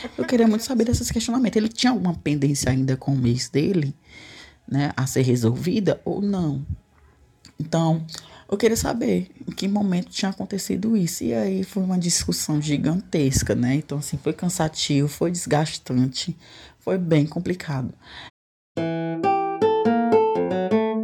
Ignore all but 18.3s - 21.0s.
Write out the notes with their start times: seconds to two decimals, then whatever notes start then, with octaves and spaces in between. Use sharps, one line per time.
18.77 E3
19.23 G4
19.62 A4
19.85 A#3
20.12 A4
20.35 F2
20.51 F#3
20.71 A3